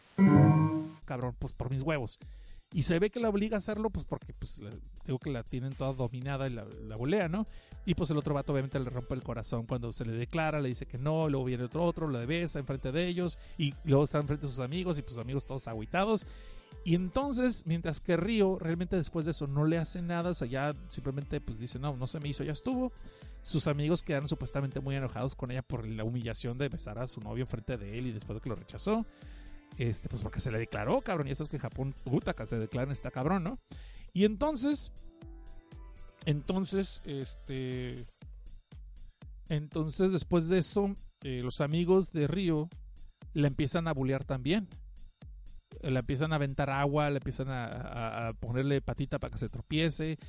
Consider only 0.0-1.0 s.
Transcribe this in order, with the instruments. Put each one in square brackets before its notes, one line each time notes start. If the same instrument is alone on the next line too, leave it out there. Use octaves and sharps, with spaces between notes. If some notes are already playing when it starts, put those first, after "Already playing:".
[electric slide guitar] G3
D3
G#2
D#3